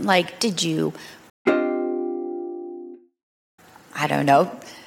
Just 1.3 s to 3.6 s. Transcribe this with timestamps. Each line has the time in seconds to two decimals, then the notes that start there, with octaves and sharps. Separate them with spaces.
1.47 C4 D4 F4 G4 C5 D#5